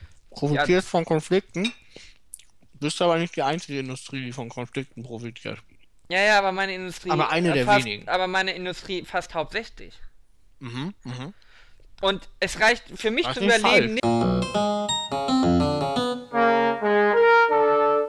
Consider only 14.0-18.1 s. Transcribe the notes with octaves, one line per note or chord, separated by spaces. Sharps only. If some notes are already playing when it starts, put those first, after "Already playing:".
A#2
B1
C5
G#3
A#5
C#3
C4
F2
D3
C#3
B3
C#3 A#3
G#3
A#4
D4 A4